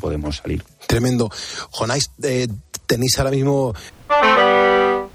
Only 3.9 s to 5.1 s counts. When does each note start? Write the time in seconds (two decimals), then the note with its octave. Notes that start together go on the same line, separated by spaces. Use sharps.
4.10 D4
4.21 A3 C4
4.36 G3 B3